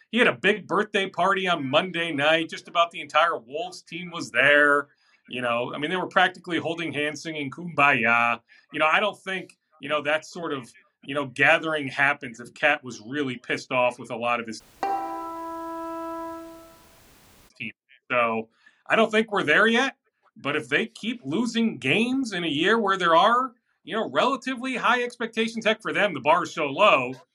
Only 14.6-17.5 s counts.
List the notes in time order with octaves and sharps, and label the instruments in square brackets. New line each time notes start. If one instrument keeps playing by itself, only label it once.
[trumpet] E4 [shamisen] G4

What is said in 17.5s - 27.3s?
team. So I don't think we're there yet. But if they keep losing games in a year where there are, you know, relatively high expectations, heck, for them, the bar is so low.